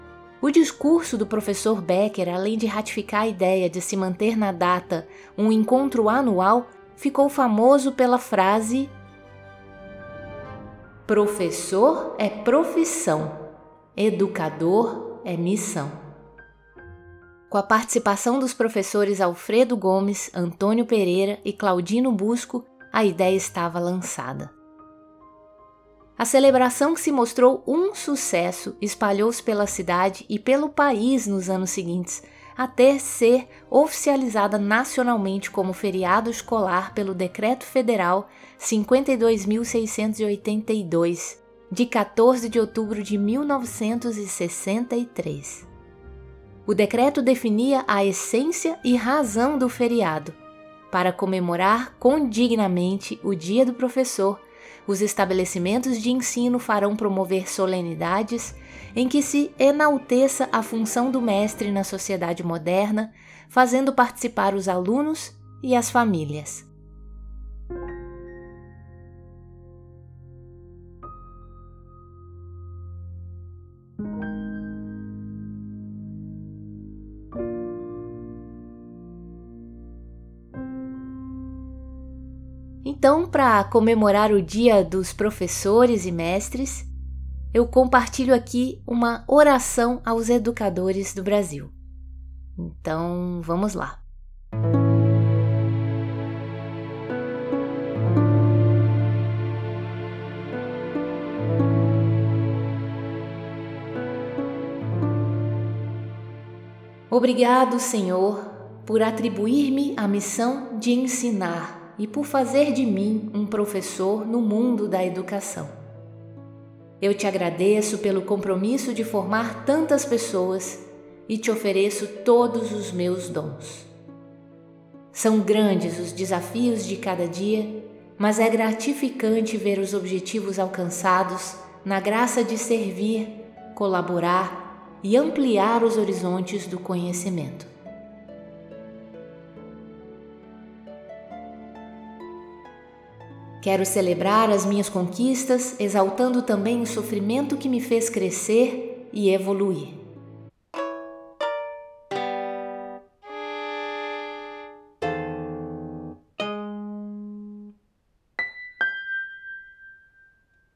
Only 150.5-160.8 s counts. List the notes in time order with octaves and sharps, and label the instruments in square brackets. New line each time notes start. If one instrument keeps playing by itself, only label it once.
[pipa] E3 E4 C#5
A#4 D5
[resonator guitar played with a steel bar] G3 B3
[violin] D4 G#4
[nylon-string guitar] E2 D#3 A4 C5 F5
[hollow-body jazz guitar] G#3 D#5
[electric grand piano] B6
G6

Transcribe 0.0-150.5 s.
O discurso do professor Becker, além de ratificar a ideia de se manter na data um encontro anual, ficou famoso pela frase: Professor é profissão, educador é missão. Com a participação dos professores Alfredo Gomes, Antônio Pereira e Claudino Busco, a ideia estava lançada. A celebração, que se mostrou um sucesso, espalhou-se pela cidade e pelo país nos anos seguintes, até ser oficializada nacionalmente como feriado escolar pelo Decreto Federal 52.682, de 14 de outubro de 1963. O decreto definia a essência e razão do feriado. Para comemorar condignamente o Dia do Professor, os estabelecimentos de ensino farão promover solenidades em que se enalteça a função do mestre na sociedade moderna, fazendo participar os alunos e as famílias. Então, para comemorar o Dia dos Professores e Mestres, eu compartilho aqui uma oração aos educadores do Brasil. Então, vamos lá. Obrigado, Senhor, por atribuir-me a missão de ensinar e por fazer de mim um professor no mundo da educação. Eu te agradeço pelo compromisso de formar tantas pessoas e te ofereço todos os meus dons. São grandes os desafios de cada dia, mas é gratificante ver os objetivos alcançados na graça de servir, colaborar e ampliar os horizontes do conhecimento. Quero celebrar as minhas conquistas, exaltando também o sofrimento que me fez crescer e evoluir.